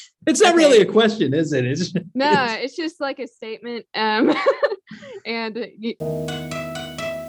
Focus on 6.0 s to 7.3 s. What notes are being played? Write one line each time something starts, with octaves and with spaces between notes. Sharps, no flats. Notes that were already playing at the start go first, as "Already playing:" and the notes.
Already playing: E2 D#3 A3
F#5
E5
F#5
E5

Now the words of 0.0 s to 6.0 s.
It's not okay. really a question, is it? It's just, no, it's just like a statement. Um, and